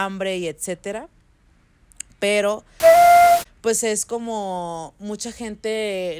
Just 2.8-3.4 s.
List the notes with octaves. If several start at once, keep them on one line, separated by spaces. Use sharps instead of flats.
E5
F5